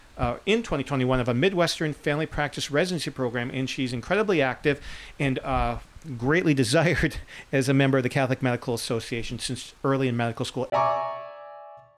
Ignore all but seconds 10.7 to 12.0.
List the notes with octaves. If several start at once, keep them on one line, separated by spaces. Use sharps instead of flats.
D5 E5 G#5 A#5 C#6 D6